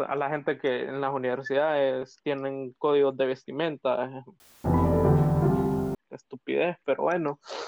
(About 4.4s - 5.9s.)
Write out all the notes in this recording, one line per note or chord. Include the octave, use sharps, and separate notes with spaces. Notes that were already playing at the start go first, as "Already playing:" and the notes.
F1 F2 E3 B3
B5
D5
A4
E2 D3 F3 G4
C2 C3 F3 F4